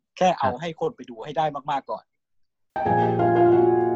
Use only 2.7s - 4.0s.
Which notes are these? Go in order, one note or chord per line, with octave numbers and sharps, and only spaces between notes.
G5
A#2 F3 A#3 G#4 G#5
G4 G5
F4 F5
F4 F5
F5
F#4 F#5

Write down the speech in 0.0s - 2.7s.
แค่เอาครับให้คนไปดูให้ได้มากๆก่อน